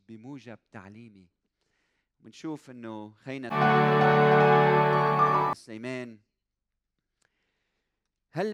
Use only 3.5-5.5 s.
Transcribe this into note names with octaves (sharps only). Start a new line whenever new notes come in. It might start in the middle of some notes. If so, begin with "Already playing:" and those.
Already playing: D3 F#3 A3 D4 F#4 G#5 A5
F#5
F#5
F#5
G#5
A5
C#6
D6
C#6
B5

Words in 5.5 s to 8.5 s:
سليمان هل